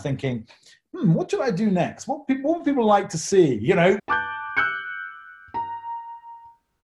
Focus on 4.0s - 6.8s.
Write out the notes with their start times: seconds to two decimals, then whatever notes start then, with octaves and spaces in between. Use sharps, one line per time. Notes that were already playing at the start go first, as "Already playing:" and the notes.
4.08 A5 D6 F#6 G6
4.57 E6 F#6 G6 C#7
5.54 A#5